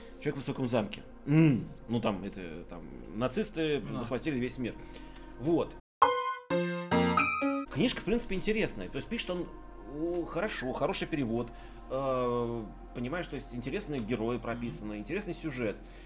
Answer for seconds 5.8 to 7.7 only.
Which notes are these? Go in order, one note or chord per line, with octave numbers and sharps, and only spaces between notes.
B4 C6
F3 C5
F2 A#3
D#6 E6 D7 D#7
C#4